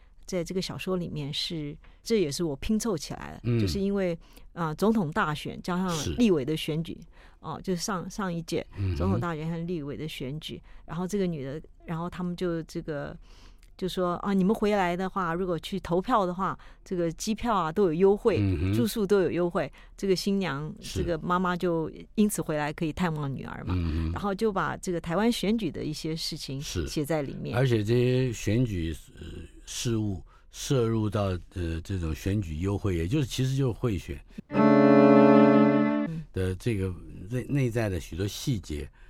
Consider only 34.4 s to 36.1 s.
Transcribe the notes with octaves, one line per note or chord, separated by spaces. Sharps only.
C#3 A3 D4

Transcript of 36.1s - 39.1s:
的这个内内在的许多细节，